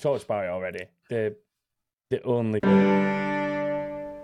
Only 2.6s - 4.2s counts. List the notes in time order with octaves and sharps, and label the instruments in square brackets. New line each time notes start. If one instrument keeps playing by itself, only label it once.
[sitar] D3 [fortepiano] G3 B4 [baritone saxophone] D4